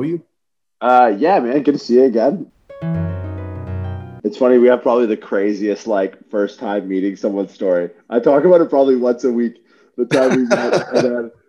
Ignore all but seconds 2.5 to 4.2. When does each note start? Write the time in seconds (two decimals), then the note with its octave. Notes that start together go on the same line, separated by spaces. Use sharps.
2.69 C#5
2.81 E3
2.94 F#2
3.09 C4
3.24 D#4
3.38 B4
3.55 B2
3.67 F#2
3.84 G5
4.00 F4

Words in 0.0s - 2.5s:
you? Uh, yeah, man, good to see you again.